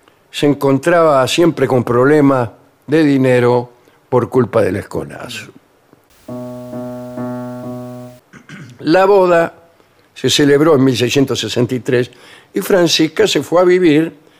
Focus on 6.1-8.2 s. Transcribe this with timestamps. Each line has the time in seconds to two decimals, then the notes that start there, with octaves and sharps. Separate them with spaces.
6.28 B2
6.73 B2
7.17 B2
7.63 B2